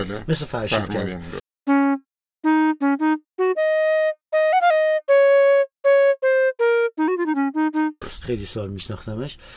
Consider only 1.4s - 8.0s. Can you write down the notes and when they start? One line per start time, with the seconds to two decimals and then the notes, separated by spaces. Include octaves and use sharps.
1.67 C#4
2.44 D#4
2.81 C#4
2.99 D#4
3.38 F#4
3.56 D#5
4.33 D#5
4.53 F#5
4.61 F5
4.70 D#5
5.08 C#5
5.84 C#5
6.22 C5
6.59 A#4
6.97 D#4
7.08 F#4
7.17 F4
7.26 D#4
7.35 C#4
7.54 D#4
7.73 D#4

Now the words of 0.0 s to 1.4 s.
بله. مثل فرشید کرد